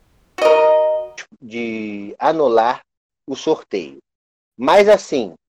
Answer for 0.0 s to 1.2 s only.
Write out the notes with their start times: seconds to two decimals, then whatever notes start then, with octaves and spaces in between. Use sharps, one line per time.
0.38 F#4
0.42 D#5
0.45 A#4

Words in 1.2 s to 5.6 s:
de anular o sorteio. Mas assim,